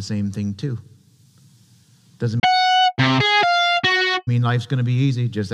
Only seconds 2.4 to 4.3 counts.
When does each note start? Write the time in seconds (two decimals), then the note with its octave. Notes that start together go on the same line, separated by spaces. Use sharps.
2.44 F#5
2.99 C3
3.20 G#4
3.43 F5
3.84 F#4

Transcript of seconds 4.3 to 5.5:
mean life's going to be easy. Just